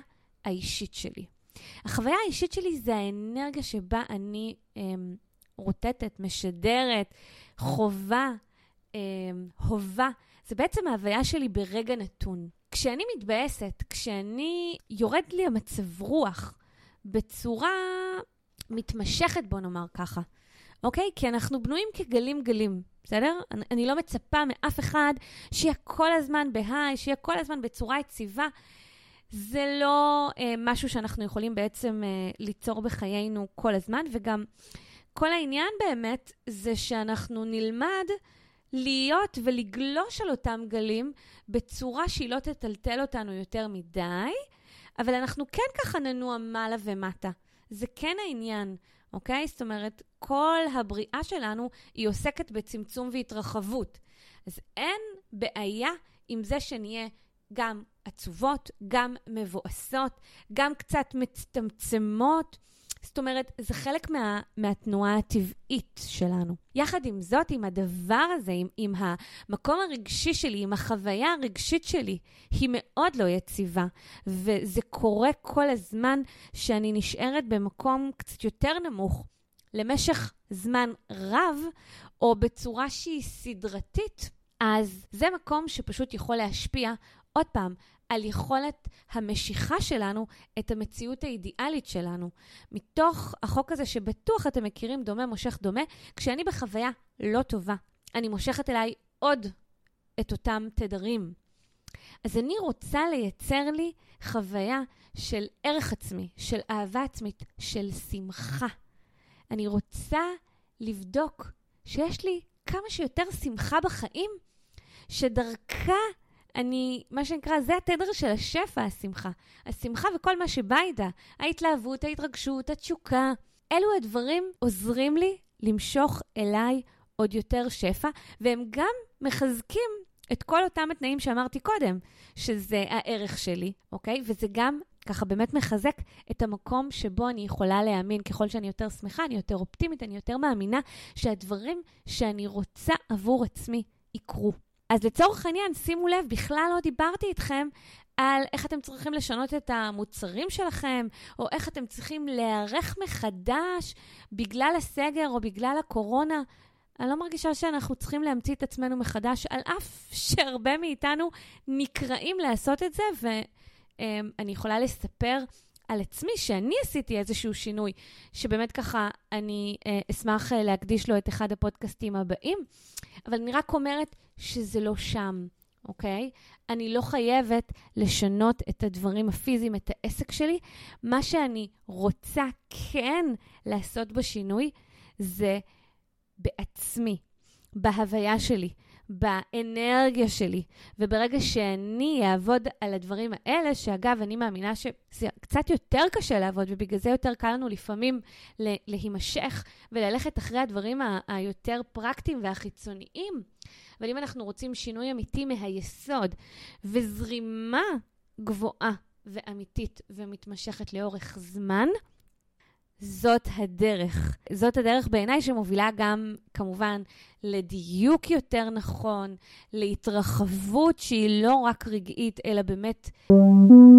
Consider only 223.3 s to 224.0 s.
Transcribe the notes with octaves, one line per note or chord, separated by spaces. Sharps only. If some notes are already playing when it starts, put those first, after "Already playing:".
Already playing: G3
B3